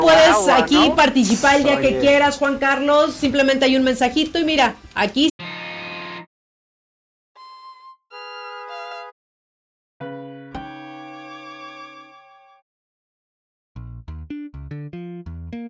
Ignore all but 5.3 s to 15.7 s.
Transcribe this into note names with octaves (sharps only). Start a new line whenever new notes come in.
F3 D#4
C6
G#4 B4 F6
F5
C#3 B4
D#4 C#5 G5 D6
A#1
D#2
D4
C#2
D3
F3
E2
A#3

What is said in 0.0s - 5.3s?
puedes guagua, aquí ¿no? participar el día que quieras, Juan Carlos. Simplemente hay un mensajito y mira, aquí